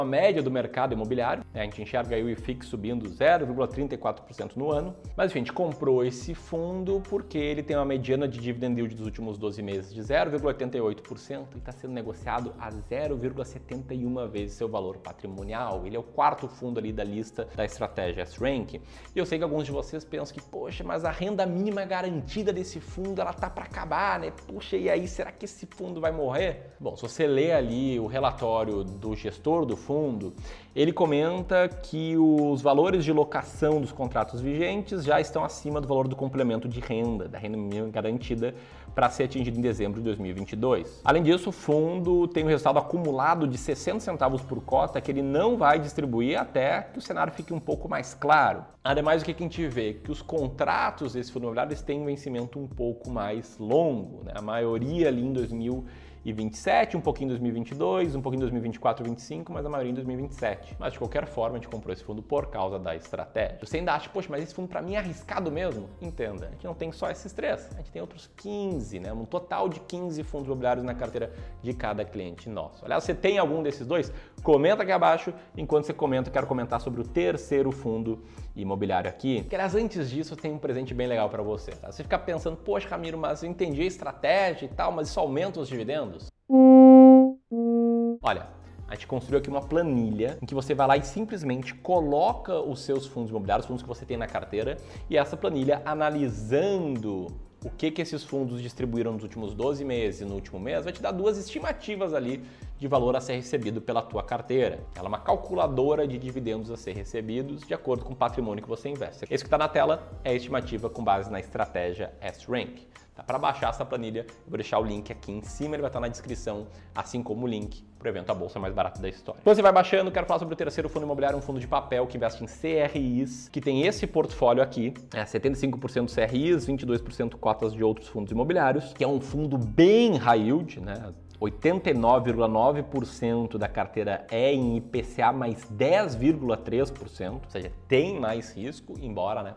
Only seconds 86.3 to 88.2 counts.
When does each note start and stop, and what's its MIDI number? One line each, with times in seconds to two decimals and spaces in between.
86.52 87.27 60
87.53 88.11 58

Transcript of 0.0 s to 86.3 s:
a média do mercado imobiliário. A gente enxerga aí o IFIX subindo 0,34% no ano. Mas a gente comprou esse fundo porque ele tem uma mediana de dividend yield dos últimos 12 meses de 0,88% e está sendo negociado a 0,71 vezes seu valor patrimonial. Ele é o quarto fundo ali da lista da estratégia S-Rank. E eu sei que alguns de vocês pensam que, poxa, mas a renda mínima garantida desse fundo, ela tá para acabar, né? Puxa, e aí, será que esse fundo vai morrer? Bom, se você lê ali o relatório do gestor do fundo, ele comenta que os valores de locação dos contratos vigentes já estão acima do valor do complemento de renda, da renda mínima garantida, para ser atingido em dezembro de 2022. Além disso, o fundo tem um resultado acumulado de 60 centavos por cota que ele não vai distribuir até que o cenário fique um pouco mais claro. Ademais, o que a gente vê? Que os contratos desse fundo imobiliário têm um vencimento um pouco mais longo, né? a maioria ali em 2000 2027, um pouquinho em 2022, um pouquinho em 2024 2025, mas a maioria em 2027. Mas de qualquer forma, a gente comprou esse fundo por causa da estratégia. Você ainda acha, poxa, mas esse fundo para mim é arriscado mesmo? Entenda, a gente não tem só esses três, a gente tem outros 15, né? Um total de 15 fundos imobiliários na carteira de cada cliente nosso. Aliás, você tem algum desses dois? Comenta aqui abaixo. Enquanto você comenta, quero comentar sobre o terceiro fundo imobiliário aqui. Que, aliás, antes disso, tem um presente bem legal para você. Tá? Você fica pensando, poxa, Ramiro, mas eu entendi a estratégia e tal, mas isso aumenta os dividendos?